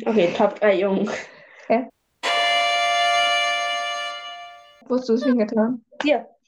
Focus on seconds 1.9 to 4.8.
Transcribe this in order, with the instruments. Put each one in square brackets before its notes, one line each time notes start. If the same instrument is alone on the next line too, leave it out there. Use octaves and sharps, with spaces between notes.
[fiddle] D5 F5